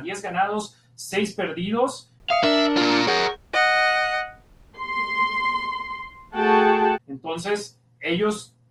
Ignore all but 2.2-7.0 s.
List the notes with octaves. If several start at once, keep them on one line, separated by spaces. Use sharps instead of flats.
E5 F5 D#6 C#7
D4 A#4 E5
A#2 F4
G#4 A#4 C#5 F#5 G6
D#5 F#5
C6
A3 F#4 G#4 F#5 G5 A5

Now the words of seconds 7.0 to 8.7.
Entonces ellos